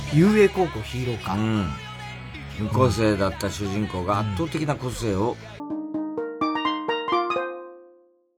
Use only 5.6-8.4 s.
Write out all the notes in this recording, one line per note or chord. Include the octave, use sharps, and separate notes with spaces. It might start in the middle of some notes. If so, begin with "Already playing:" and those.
Already playing: D4
D#4
D#4
A#4
D#4 D6
A#5
D#4 C6
A#4 A#5
C6
F4 D6
D#6
C5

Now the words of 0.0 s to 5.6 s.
UA 高校ヒーローか。うん。無個性だった主人公が圧倒的な個性を